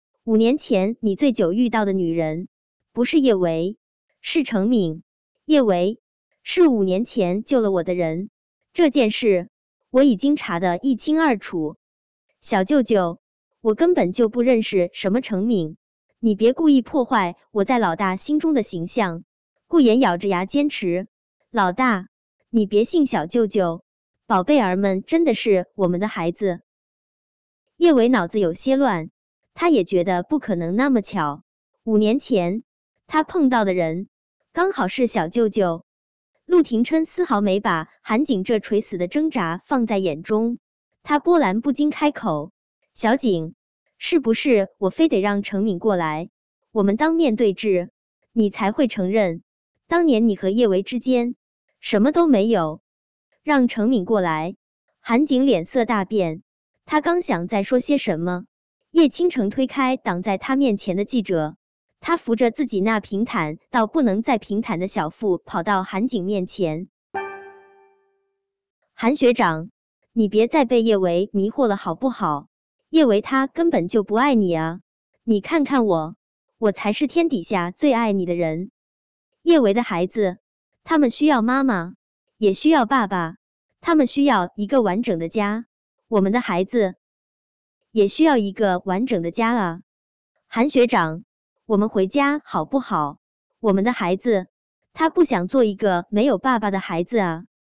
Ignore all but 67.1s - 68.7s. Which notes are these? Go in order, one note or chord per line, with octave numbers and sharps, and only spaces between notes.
G4 G5 A5